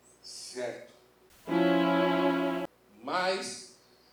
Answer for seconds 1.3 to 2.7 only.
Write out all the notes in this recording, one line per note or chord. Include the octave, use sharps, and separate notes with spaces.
F3 C#4 E4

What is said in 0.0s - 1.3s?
certo.